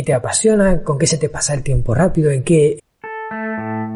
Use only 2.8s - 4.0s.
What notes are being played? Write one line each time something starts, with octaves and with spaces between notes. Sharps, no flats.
A4
A3
A2